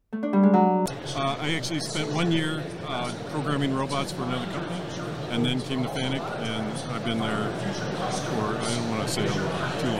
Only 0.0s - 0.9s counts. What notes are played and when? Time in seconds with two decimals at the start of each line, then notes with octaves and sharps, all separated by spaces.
0.13 A3
0.23 D4
0.33 G3
0.43 G#3
0.54 F#3